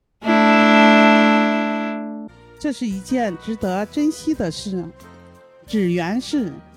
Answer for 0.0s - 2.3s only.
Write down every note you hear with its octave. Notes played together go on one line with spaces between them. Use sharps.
A3 D4 E4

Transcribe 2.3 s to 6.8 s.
这是一件值得珍惜的事。只缘是